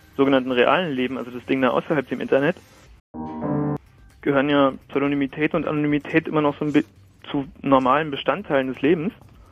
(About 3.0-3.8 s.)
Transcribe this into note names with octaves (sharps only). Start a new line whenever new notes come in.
D#2
D3 G3 C4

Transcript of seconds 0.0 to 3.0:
sogenannten realen Leben, also das Ding da außerhalb dem Internet,